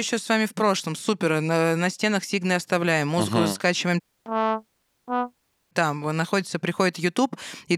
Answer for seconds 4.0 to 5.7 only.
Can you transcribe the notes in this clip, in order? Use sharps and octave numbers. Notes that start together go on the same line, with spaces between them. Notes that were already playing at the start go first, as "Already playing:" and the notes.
A3
B3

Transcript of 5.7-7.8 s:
там. Находится, приходит YouTube, и